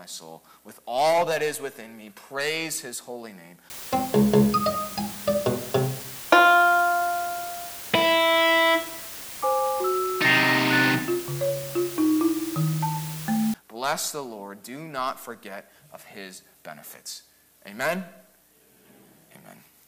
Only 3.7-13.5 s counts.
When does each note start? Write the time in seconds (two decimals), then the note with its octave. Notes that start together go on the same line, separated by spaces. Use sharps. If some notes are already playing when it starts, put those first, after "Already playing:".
3.93 C4
4.14 C#2
4.34 C#2
4.54 D#6
4.66 D#5
4.98 G#5
5.28 D5
5.46 B2
5.75 C3
6.32 F4
7.95 E4
9.42 C5 G#5 D6
9.80 F#4 E6
10.22 C3 D#4 A6 A#6 C7
10.70 F#6 A6
11.08 F4
11.28 C#3
11.41 C#5
11.75 F4
11.98 D#4
12.21 E4
12.56 D#3
12.83 A5
13.28 A3